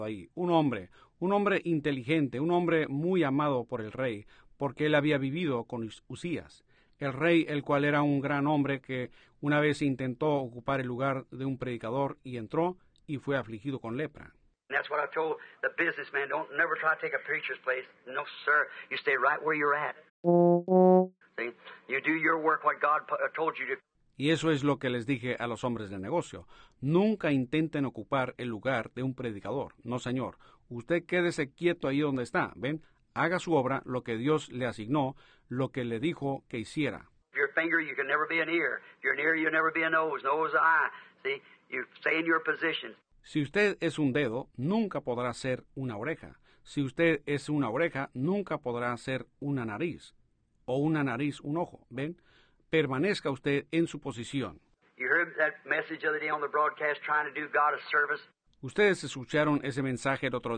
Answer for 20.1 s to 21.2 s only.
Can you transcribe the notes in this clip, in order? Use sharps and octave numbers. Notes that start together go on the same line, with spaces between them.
F3
F#3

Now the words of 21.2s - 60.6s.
See? You do your work what God uh, told you to. Y eso es lo que les dije a los hombres de negocio. Nunca intenten ocupar el lugar de un predicador. No, señor. Usted quédese quieto ahí donde está. ¿Ven? Haga su obra, lo que Dios le asignó, lo que le dijo que hiciera. A finger, you can never be an ear. An ear, you'll never be a nose. Nose, eye. See? You stay in your position. Si usted es un dedo, nunca podrá ser una oreja. Si usted es una oreja, nunca podrá ser una nariz. O una nariz, un ojo. ¿Ven? Permanezca usted en su posición. You heard that message the other day on the broadcast trying to do God a service? Ustedes escucharon ese mensaje el otro